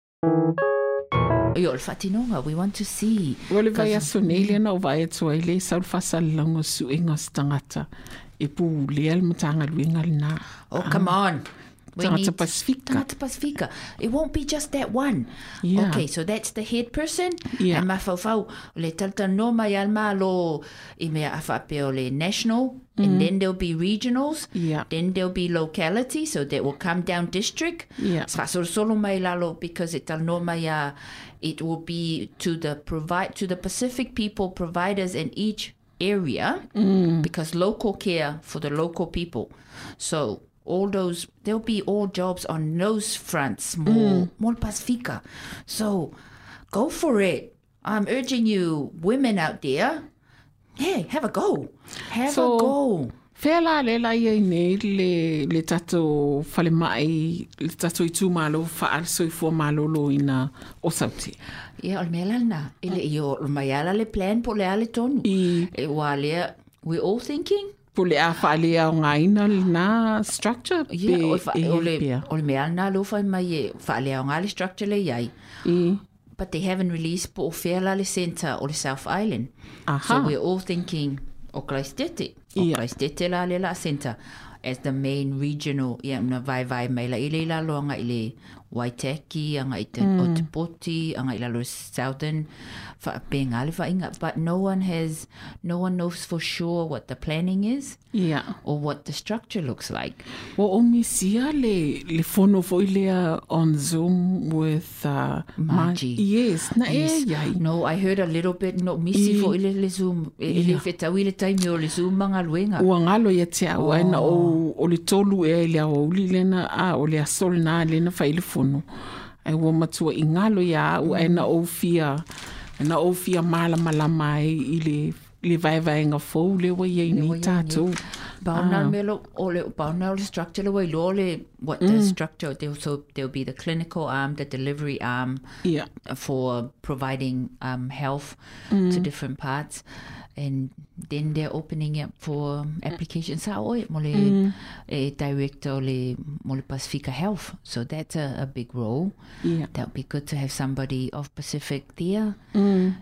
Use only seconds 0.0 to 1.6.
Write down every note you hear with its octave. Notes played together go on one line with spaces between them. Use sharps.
D#3 E3
G#4 C#5
B1 E2 A#2 C#6
E4